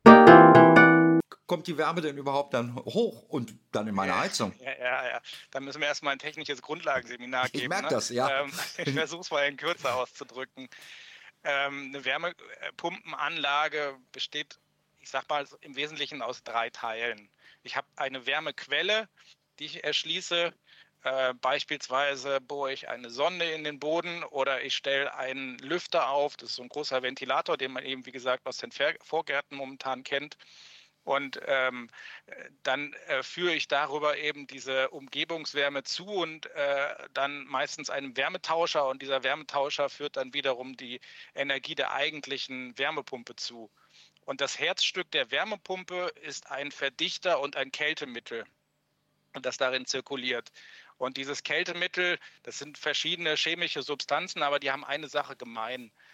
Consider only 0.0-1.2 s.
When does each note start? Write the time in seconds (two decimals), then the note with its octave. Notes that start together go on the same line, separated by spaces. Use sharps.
0.06 A#3 D#4 G4 D5
0.27 E3 C4 F4
0.55 E3
0.76 D5 F#5